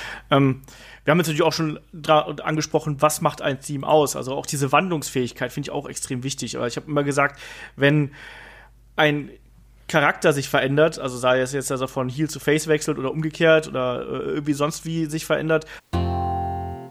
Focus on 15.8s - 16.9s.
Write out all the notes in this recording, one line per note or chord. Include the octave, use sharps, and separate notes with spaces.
F2 C3 F3 A3 C4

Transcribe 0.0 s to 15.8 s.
Ähm, wir haben jetzt natürlich auch schon angesprochen, was macht ein Theme aus. Also auch diese Wandlungsfähigkeit finde ich auch extrem wichtig. Aber ich habe immer gesagt, wenn ein Charakter sich verändert, also sei es jetzt, dass er von Heel zu Face wechselt oder umgekehrt oder äh, irgendwie sonst wie sich verändert,